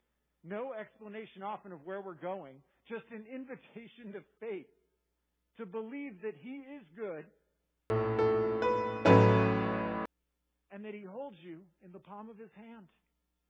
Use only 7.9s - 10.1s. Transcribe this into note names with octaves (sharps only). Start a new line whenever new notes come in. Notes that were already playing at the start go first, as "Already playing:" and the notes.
Already playing: A#1 A2 A4
A4
B4
A1 A2 F#3 A3 C#4 B4